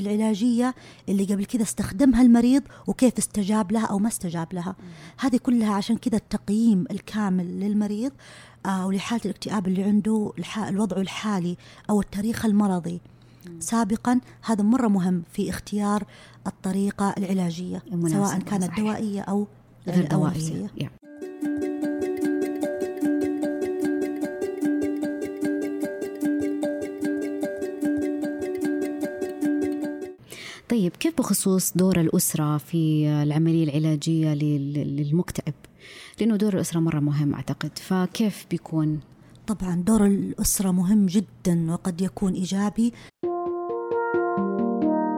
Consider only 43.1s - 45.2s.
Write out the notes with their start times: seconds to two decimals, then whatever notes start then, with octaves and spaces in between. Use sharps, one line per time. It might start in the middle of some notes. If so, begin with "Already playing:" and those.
43.23 F4
43.46 F4
43.69 A#4
43.91 A#4
44.14 F4
44.37 G3
44.59 A#3
44.82 D#4